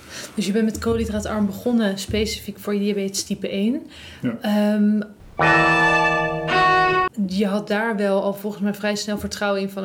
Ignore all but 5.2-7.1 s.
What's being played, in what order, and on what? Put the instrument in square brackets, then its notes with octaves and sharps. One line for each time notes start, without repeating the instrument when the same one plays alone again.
[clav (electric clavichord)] D#2 E3 D#5 [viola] D5 A5
[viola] F#4